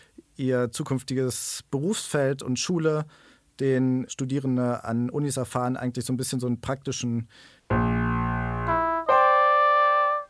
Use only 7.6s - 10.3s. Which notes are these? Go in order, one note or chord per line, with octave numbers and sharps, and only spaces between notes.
A#1
E4
C5 D5 G5 C6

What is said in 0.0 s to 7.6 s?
ihr zukünftiges Berufsfeld und Schule, den Studierende an Unis erfahren, eigentlich so ein bisschen so einen praktischen